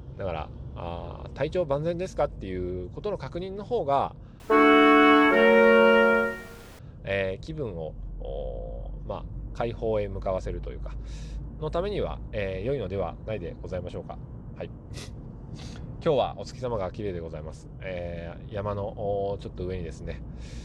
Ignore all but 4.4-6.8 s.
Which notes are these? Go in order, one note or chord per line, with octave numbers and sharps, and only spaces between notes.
A3 D4 E4 F#4
F#3 A3 A#4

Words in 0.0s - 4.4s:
だからあ体調万全ですかっていうことの確認の方が、